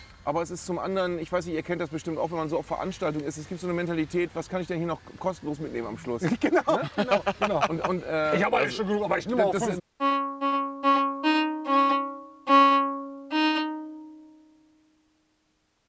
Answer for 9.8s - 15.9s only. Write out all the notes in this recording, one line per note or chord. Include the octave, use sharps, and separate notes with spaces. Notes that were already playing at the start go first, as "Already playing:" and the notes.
C#4
C#4
C#4
D#4
C#4
C#4
D#4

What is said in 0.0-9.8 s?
Aber es ist zum anderen, ich weiß nicht, ihr kennt das bestimmt auch, wenn man so auf Veranstaltungen ist. Es gibt so eine Mentalität, was kann ich denn hier noch kostenlos mitnehmen am Schluss? genau, genau, genau. Und, und, äh, Ich habe alles schon genug, aber ich nehme auch das, das, fünf